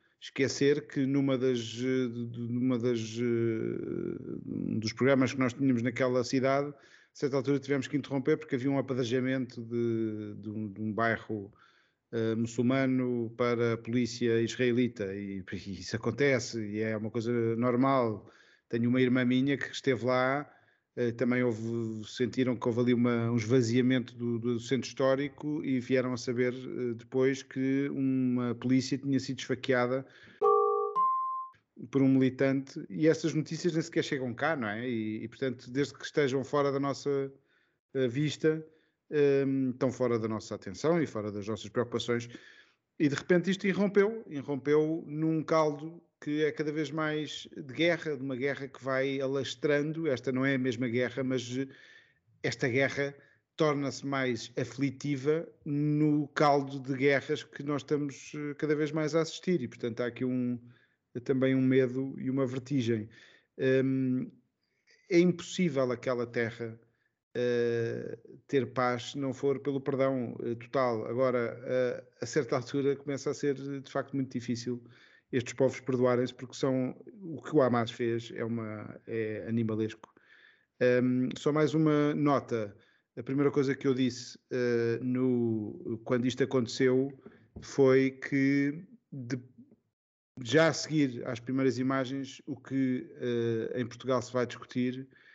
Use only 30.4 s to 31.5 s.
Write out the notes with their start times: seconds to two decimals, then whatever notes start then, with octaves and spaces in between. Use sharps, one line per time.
30.41 G#4 A#4 G5 C#6 D6
30.96 C6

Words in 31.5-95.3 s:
por um militante e essas notícias nem sequer chegam cá, não é? E, e portanto, desde que estejam fora da nossa eh, vista, um, estão fora da nossa atenção e fora das nossas preocupações. E de repente isto irrompeu, irrompeu num caldo que é cada vez mais de guerra, de uma guerra que vai alastrando. Esta não é a mesma guerra, mas esta guerra torna-se mais aflitiva no caldo de guerras que nós estamos eh, cada vez mais a assistir e, portanto, há aqui um, também um medo e uma vertigem. Um, é impossível aquela terra uh, ter paz se não for pelo perdão uh, total. Agora, uh, a certa altura, começa a ser de facto muito difícil estes povos perdoarem-se, porque são o que o Hamas fez é, uma, é animalesco um, só mais uma nota. A primeira coisa que eu disse uh, no, quando isto aconteceu foi que de, já a seguir às primeiras imagens, o que uh, em Portugal se vai discutir